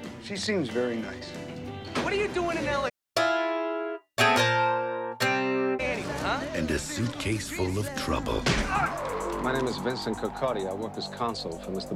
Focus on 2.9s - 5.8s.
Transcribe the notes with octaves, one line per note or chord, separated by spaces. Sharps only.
E4 F4 G#4
A3 B3 C4 G#4
A#2 A#4 C5 A5
C3 G3 C4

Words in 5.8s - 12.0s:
anyway, huh? and a suitcase full of trouble. My name is Vincent Coccotti. I work as consul for Mr.